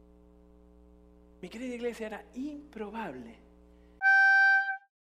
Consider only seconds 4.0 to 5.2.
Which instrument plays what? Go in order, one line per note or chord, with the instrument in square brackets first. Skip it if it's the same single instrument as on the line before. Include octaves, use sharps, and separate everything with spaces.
[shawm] G5